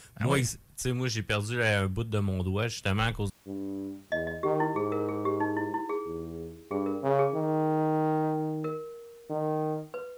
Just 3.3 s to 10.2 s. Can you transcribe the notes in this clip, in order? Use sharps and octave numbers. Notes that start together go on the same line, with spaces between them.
G2
E2 D#5
D#5
D#3 G4
E4
G#2 G#4
A#4
G#4
G4
D#4
E4
E4
G#4
E2
G2 G#4
A#4
C#3
G#4
D#3
A#4
D#3
B4